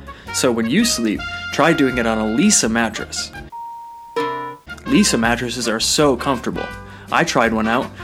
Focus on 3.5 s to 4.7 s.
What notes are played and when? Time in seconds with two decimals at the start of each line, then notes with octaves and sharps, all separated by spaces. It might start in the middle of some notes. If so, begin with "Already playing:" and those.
3.52 A#5
4.16 C3 D4 A#4 B5 E6 A6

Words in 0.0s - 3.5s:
So when you sleep, try doing it on a Leesa mattress.